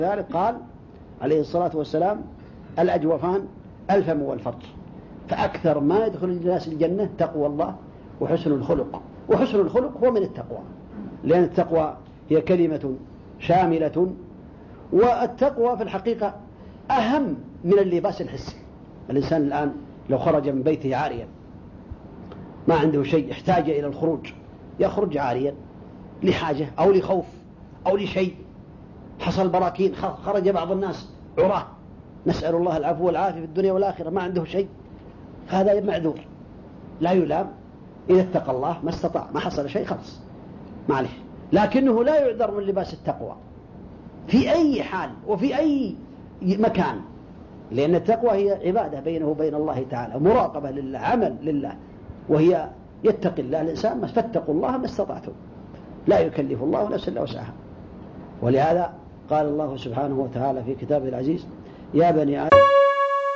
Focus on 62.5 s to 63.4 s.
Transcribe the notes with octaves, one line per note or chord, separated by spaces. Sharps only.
C#5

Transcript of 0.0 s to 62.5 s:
ذلك قال عليه الصلاة والسلام الأجوفان الفم والفرج. فأكثر ما يدخل الناس الجنة تقوى الله وحسن الخلق. وحسن الخلق هو من التقوى. لأن التقوى هي كلمة شاملة والتقوى في الحقيقة أهم من اللباس الحسي. الإنسان الآن لو خرج من بيته عاريا ما عنده شيء احتاج إلى الخروج يخرج عاريا لحاجة أو لخوف أو لشيء. حصل براكين خرج بعض الناس عراه. نسأل الله العفو والعافية في الدنيا والآخرة ما عنده شيء. هذا معذور. لا يلام. إذا اتقى الله ما استطاع. ما حصل شيء خلص معلش لكنه لا يعذر من لباس التقوى. في أي حال وفي أي مكان. لأن التقوى هي عبادة بينه وبين الله تعالى. مراقبة لله عمل لله. وهي يتقي الله الإنسان. فاتقوا الله ما استطعتم. لا يكلف الله نفسا إلا وسعها. ولهذا قال الله سبحانه وتعالى في كتابه العزيز يا بني